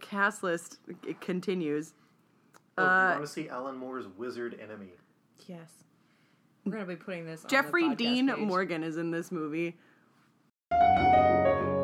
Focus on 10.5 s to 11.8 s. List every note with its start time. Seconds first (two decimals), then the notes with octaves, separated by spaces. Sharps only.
10.71 F5
10.81 F#2 F#5
10.97 C#3 F#3 F#5
11.12 F#2 D#5
11.28 C#3 F#3
11.44 F#2 C#5
11.60 C#3 F#3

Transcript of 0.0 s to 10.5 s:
cast list it continues. Oh, Uh, you want to see Alan Moore's wizard enemy? Yes. We're gonna be putting this. on the Jeffrey Dean page. Morgan is in this movie.